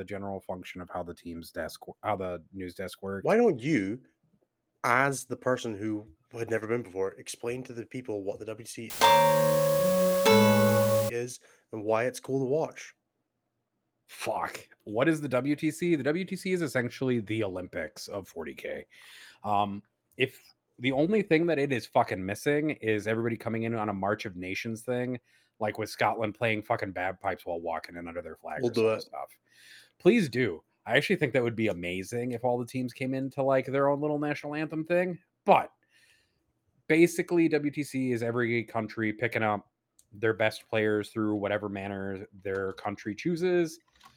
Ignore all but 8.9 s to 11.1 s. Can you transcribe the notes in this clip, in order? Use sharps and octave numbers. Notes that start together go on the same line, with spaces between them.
D#2 C5 C#5 A#5 D6
F#3
A2 G#3 A4 B4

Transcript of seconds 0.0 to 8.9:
general function of how the teams desk, how the news desk works. Why don't you, as the person who had never been before, explain to the people what the WTC